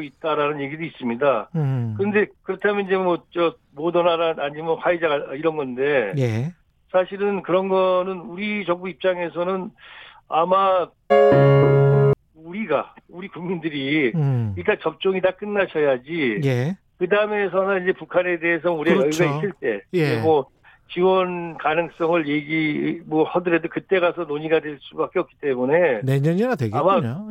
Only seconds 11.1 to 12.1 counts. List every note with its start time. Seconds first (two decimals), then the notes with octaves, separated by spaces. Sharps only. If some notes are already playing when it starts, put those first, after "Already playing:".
Already playing: G#3 C#5 F5
11.32 C#3
11.63 C#3
11.92 G#3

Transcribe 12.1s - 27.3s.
우리가 우리 국민들이 음. 일단 접종이 다 끝나셔야지 예. 그 다음에서는 이제 북한에 대해서 우리가 그렇죠. 여유가 있을 때, 예. 뭐 지원 가능성을 얘기 뭐 하더라도 그때 가서 논의가 될 수밖에 없기 때문에 내년이나 되겠군요. 아마